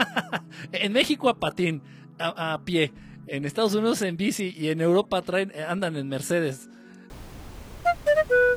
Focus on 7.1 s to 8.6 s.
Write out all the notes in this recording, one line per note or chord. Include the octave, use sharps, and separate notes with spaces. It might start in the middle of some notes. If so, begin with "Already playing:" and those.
F5
D5
D#5
B4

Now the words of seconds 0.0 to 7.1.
en México a patín, a, pie. En Estados Unidos en bici y en Europa traen, eh, andan en Mercedes.